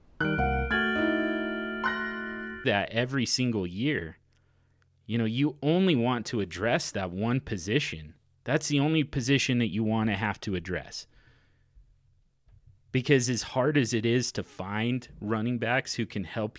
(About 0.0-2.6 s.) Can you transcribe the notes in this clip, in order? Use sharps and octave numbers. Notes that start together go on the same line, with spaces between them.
D#3 G3 F6 F#6 D7
C2 A#3 F#5 D7
A3 F#4 F6 G#6 A6 F#7
D#4 E4
C6 F#6 A#6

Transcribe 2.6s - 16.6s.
that every single year, you know, you only want to address that one position. That's the only position that you want to have to address. Because as hard as it is to find running backs who can help